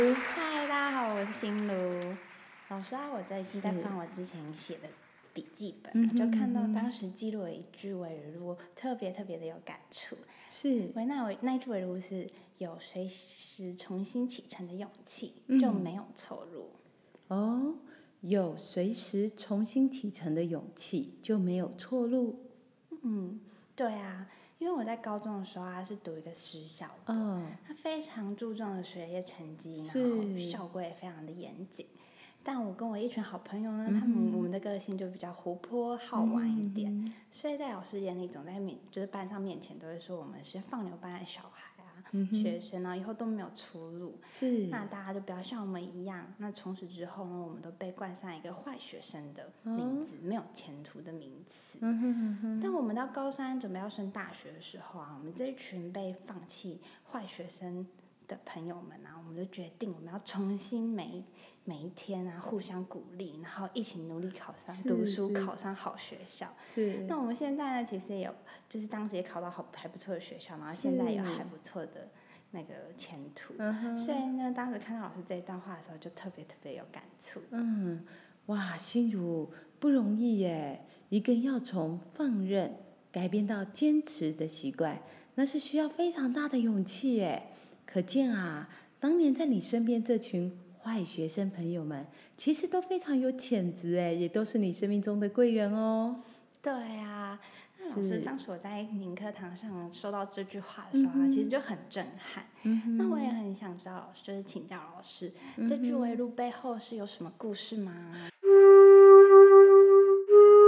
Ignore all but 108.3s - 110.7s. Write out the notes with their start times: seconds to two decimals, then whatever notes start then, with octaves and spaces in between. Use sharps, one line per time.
108.44 G4
110.29 G#4